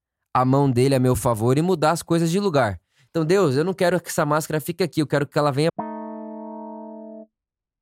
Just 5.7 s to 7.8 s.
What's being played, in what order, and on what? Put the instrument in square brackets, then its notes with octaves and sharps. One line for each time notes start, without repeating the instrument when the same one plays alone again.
[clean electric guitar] A3 D#4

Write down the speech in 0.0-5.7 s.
a mão dele a meu favor e mudar as coisas de lugar. Então, Deus, eu não quero que essa máscara fique aqui, eu quero que ela venha